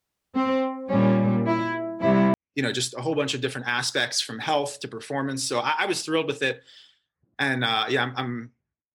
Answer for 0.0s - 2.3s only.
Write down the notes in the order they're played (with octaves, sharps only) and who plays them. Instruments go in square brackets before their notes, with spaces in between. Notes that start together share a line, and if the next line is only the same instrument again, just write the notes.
[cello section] C4
A#2 G3 C#4
E4
C3 G3 E4